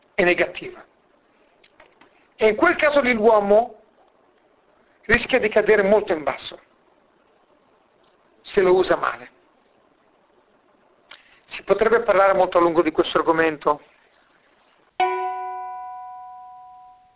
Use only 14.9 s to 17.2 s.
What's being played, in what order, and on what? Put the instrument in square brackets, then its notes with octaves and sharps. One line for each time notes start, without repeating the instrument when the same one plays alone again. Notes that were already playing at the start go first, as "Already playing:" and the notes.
[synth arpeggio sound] F#4 [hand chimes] F#5 B5 D7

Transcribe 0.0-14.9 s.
e negativa. E in quel caso lì l'uomo rischia di cadere molto in basso se lo usa male. Si potrebbe parlare molto a lungo di questo argomento,